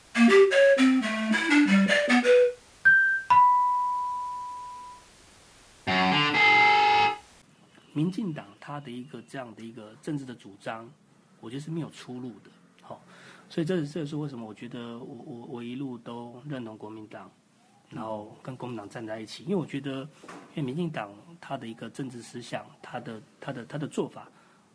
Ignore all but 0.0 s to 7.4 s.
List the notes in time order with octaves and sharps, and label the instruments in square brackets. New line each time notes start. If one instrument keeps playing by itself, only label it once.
[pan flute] A#3
G4
C#5
C4
A3
E4
D4
G3
D5
B3
B4
[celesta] G6
B5
[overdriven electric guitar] F#2
D3
G#4 A4